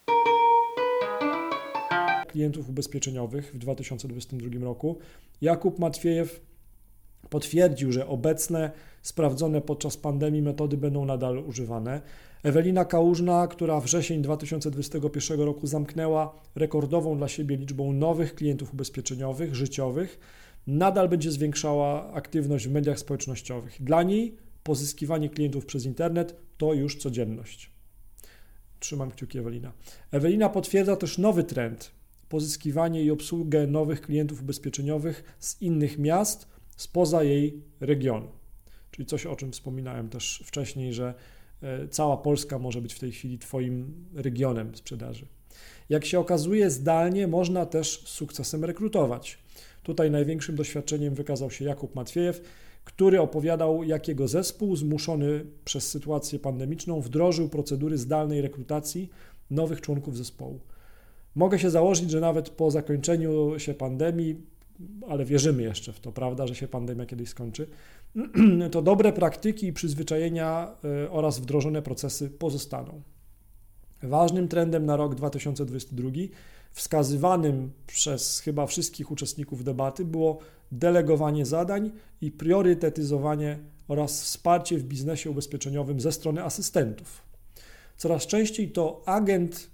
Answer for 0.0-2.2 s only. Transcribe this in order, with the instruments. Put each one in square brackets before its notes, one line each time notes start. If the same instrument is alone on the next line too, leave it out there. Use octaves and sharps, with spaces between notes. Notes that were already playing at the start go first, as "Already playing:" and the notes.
[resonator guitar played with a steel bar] A#4
A#4
B4
G#3
D4
E4
C#5
A5
F3
G5